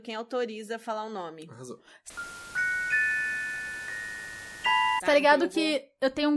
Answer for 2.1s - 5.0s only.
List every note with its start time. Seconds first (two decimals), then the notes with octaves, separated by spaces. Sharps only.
2.17 F6
2.55 F#6 A#6 C#7
2.90 A6 D#7
3.88 A#6
4.64 A5 B5 G#6 B6 F7 G7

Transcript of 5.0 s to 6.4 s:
Tá, tá ligado então eu que eu tenho um